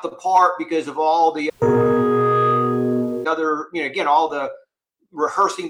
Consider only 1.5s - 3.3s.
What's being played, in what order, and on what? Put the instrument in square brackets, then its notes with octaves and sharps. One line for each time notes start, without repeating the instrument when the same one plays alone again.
[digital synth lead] B2 [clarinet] G#4 [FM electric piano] A#4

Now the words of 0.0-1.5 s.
the part because of all the